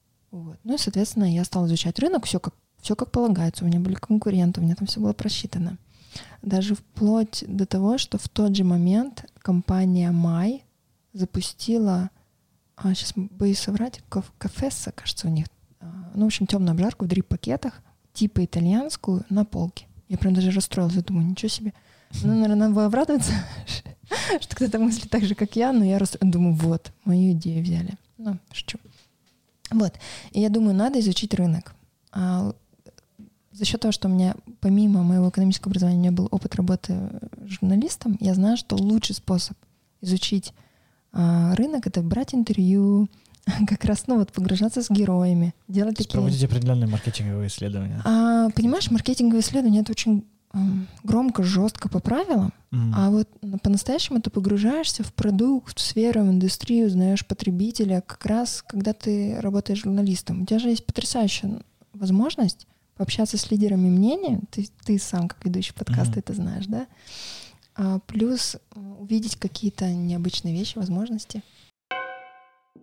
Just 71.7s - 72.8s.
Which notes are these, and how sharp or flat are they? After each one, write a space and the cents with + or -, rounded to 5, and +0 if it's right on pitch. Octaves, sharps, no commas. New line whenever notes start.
C5 +0 F#5 +20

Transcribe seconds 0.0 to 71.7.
Вот. Ну и, соответственно, я стала изучать рынок, все как, все как полагается. У меня были конкуренты, у меня там все было просчитано. Даже вплоть до того, что в тот же момент компания Май запустила, а, сейчас боюсь соврать, кафесса, кажется, у них, а, ну, в общем, темную обжарку в дрип-пакетах, типа итальянскую, на полке. Я прям даже расстроилась, думаю, ничего себе. Ну, наверное, надо было что кто-то мыслит так же, как я, но я. Думаю, вот, мою идею взяли. Ну, шучу. Вот. И я думаю, надо изучить рынок. А за счет того, что у меня помимо моего экономического образования у меня был опыт работы журналистом, я знаю, что лучший способ изучить а, рынок это брать интервью, как раз, ну вот, погружаться с героями, делать такие... Проводить определенные маркетинговые исследования. А, понимаешь, маркетинговые исследования это очень громко, жестко по правилам, mm. а вот по-настоящему ты погружаешься в продукт, в сферу, в индустрию, знаешь потребителя, как раз когда ты работаешь журналистом. У тебя же есть потрясающая возможность пообщаться с лидерами мнения, ты, ты сам, как ведущий подкаста, mm-hmm. это знаешь, да? А, плюс увидеть какие-то необычные вещи, возможности